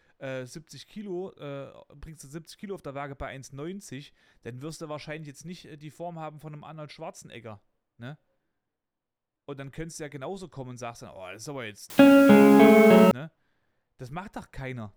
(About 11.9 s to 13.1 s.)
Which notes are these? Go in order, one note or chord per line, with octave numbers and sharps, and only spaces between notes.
C#4
G#3
A3
F#3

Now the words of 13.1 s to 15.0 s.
ne? Das macht doch keiner.